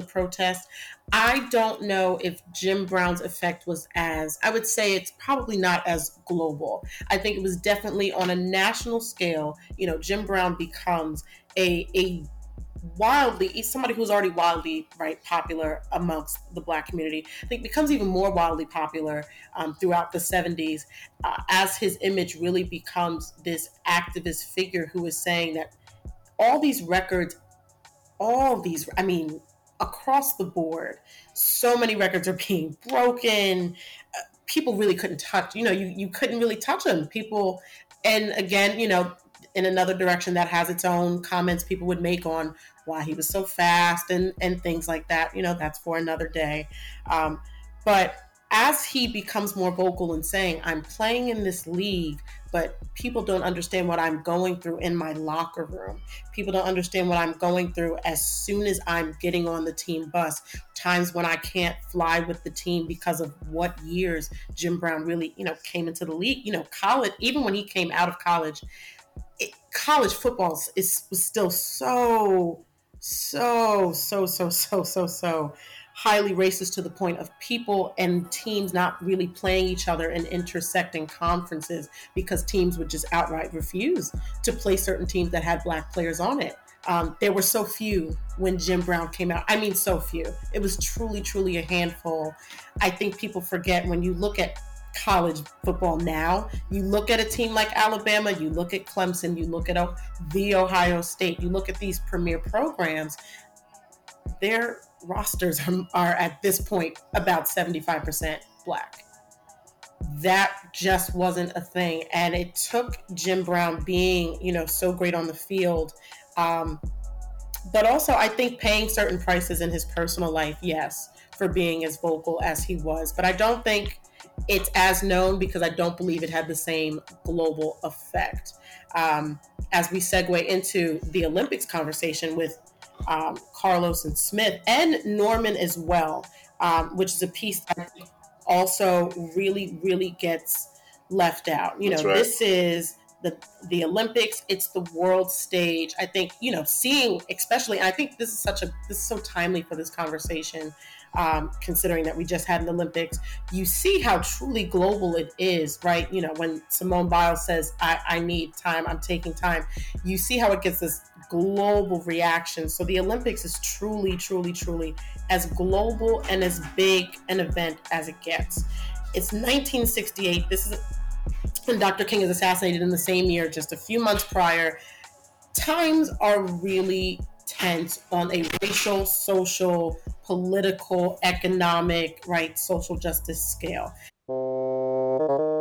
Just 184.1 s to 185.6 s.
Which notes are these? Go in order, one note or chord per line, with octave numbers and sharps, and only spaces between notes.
C3
D#3
C#3
D#3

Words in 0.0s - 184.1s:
protest. I don't know if Jim Brown's effect was as I would say it's probably not as global. I think it was definitely on a national scale. You know, Jim Brown becomes a a wildly somebody who's already wildly right popular amongst the black community. I think becomes even more wildly popular um, throughout the 70s uh, as his image really becomes this activist figure who is saying that all these records all these i mean across the board so many records are being broken. Uh, people really couldn't touch you know you, you couldn't really touch them. People and again you know in another direction that has its own comments people would make on why he was so fast and and things like that. You know, that's for another day. Um, but as he becomes more vocal and saying, "I'm playing in this league, but people don't understand what I'm going through in my locker room. People don't understand what I'm going through as soon as I'm getting on the team bus. Times when I can't fly with the team because of what years Jim Brown really, you know, came into the league. You know, college, even when he came out of college, it, college football is was still so so, so, so, so, so, so highly racist to the point of people and teams not really playing each other and intersecting conferences because teams would just outright refuse to play certain teams that had black players on it. Um, there were so few when Jim Brown came out. I mean, so few. It was truly, truly a handful. I think people forget when you look at college football now. You look at a team like Alabama, you look at Clemson, you look at the Ohio State, you look at these premier programs, their rosters are, are at this point about 75% black. That just wasn't a thing. And it took Jim Brown being, you know, so great on the field. Um, but also, I think paying certain prices in his personal life, yes, for being as vocal as he was. But I don't think it's as known because I don't believe it had the same global effect. Um, as we segue into the Olympics conversation with um, Carlos and Smith and Norman as well, um, which is a piece that also really, really gets left out. You know, right. this is the the Olympics. It's the world stage. I think you know, seeing especially. I think this is such a this is so timely for this conversation um, considering that we just had an Olympics. You see how truly global it is, right? You know, when Simone Biles says, I, I need time, I'm taking time, you see how it gets this global reaction. So the Olympics is truly, truly, truly as global and as big an event as it gets. It's 1968. This is when Dr. King is assassinated in the same year, just a few months prior. Times are really tense on a racial, social, political, economic, right, social justice scale.